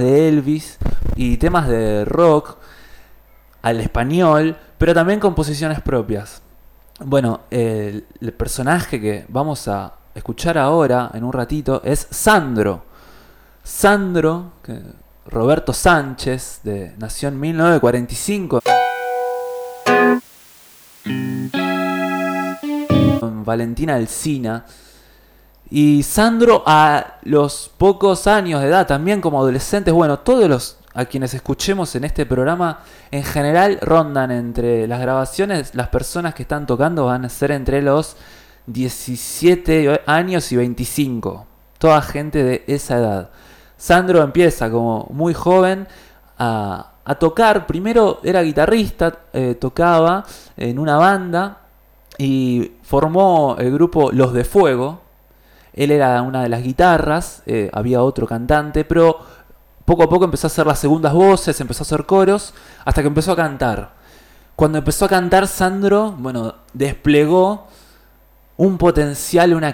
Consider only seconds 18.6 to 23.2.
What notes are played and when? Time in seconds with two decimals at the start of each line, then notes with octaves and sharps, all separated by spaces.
18.66 B4 F#5 G5
19.86 F3 G#3 B3
21.06 G#2 C3
21.54 F#3 C#4 E5 G#5
22.63 D4
22.90 F2 G#2 C3 C#4 D#4 D5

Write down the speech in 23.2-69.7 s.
en Valentina Alcina. Y Sandro a los pocos años de edad, también como adolescentes, bueno, todos los a quienes escuchemos en este programa, en general rondan entre las grabaciones, las personas que están tocando van a ser entre los 17 años y 25. Toda gente de esa edad. Sandro empieza como muy joven a, tocar. Primero era guitarrista, eh, tocaba en una banda y formó el grupo Los de Fuego. Él era una de las guitarras, eh, había otro cantante, pero poco a poco empezó a hacer las segundas voces, empezó a hacer coros, hasta que empezó a cantar. Cuando empezó a cantar, Sandro, bueno, desplegó un potencial, una